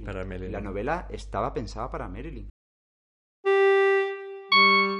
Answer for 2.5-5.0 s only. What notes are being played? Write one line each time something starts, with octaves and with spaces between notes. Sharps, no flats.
G4
G3 C#6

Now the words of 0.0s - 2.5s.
Para Marilyn. La novela estaba pensada para Marilyn.